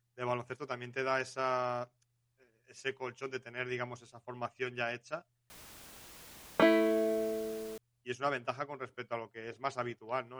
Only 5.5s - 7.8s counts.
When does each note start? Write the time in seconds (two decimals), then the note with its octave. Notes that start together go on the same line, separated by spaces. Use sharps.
6.60 A3 E4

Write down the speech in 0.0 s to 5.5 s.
baloncesto, también te da esa, ese colchón de tener, digamos, esa formación ya hecha.